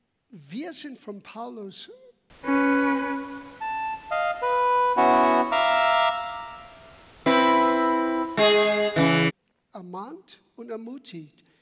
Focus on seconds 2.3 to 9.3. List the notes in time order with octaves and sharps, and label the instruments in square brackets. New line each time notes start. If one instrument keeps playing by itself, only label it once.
[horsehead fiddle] C#4 B4
[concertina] A5
D#5 F5
B4
B3 C#4 E4 F#4
E5 F5 A#5 D6 E6
[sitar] C4 E4 B4
G#3 G#4
C#3 E3